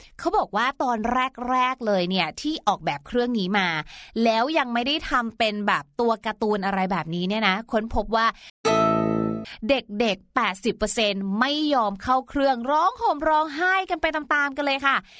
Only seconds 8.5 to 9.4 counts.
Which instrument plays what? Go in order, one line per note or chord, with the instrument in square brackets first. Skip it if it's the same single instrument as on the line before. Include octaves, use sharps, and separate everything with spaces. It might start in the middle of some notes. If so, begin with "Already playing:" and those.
[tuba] A1 [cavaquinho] A4 D#5 E5